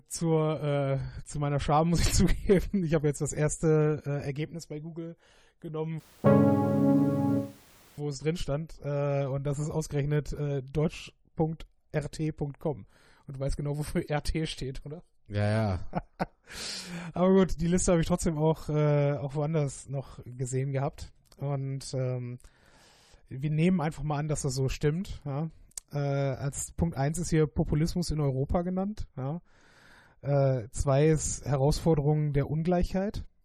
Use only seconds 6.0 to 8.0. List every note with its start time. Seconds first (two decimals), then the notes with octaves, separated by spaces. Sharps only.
6.24 G#2 B2 D3 G#3 C#4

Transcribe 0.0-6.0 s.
zur, äh, zu meiner Scham muss ich zugeben, ich habe jetzt das erste äh, Ergebnis bei Google genommen,